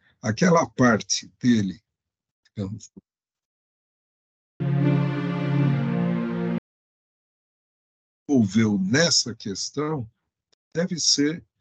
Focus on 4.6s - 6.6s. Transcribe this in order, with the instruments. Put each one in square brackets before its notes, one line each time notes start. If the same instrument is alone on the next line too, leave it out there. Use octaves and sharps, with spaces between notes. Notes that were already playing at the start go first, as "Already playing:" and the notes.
Already playing: [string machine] C#3 F3
D4
A#2 F3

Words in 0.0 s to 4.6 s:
aquela parte dele, digamos,